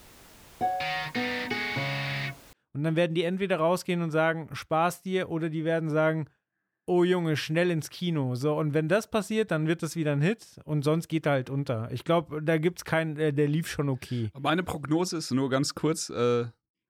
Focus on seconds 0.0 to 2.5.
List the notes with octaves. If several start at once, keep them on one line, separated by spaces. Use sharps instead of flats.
C#5 F#5
D#3
G3 B3 D#4
G#3 F#4 G#4
C#3